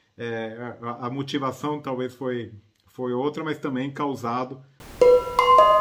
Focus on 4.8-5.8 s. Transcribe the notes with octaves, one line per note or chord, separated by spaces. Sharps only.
B4
C6
D#5